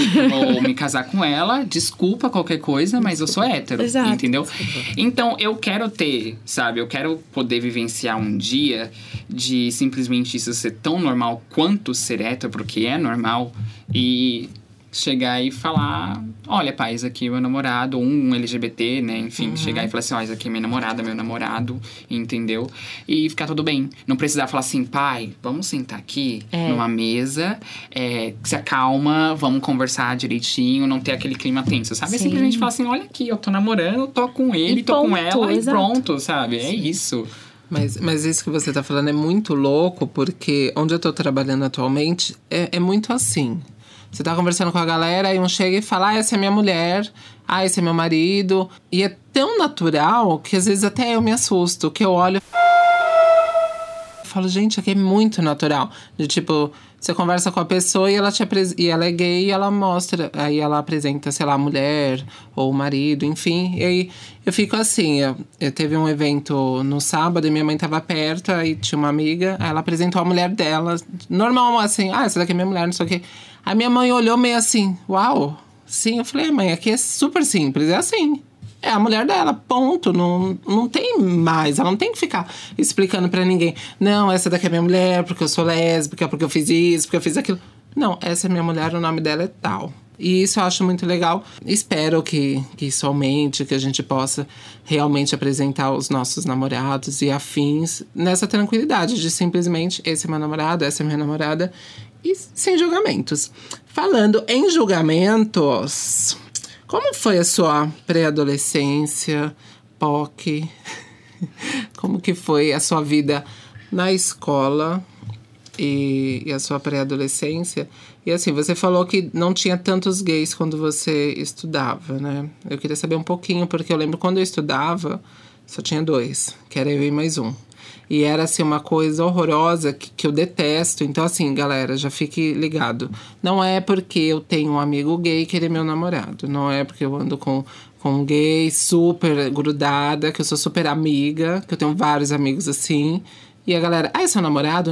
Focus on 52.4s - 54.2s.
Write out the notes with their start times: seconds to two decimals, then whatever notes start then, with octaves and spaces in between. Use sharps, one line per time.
52.55 F5
53.04 E5